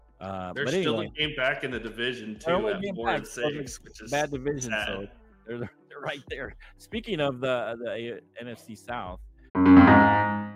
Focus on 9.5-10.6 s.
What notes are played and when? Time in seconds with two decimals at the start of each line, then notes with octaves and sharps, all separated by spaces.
9.55 F#2
9.66 F#2
9.76 F2
9.87 G#2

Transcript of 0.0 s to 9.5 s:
Uh, They're still anyway, a game back in the division too at four and back, six, which is bad division, sad. so they're, they're right there. Speaking of the the NFC South,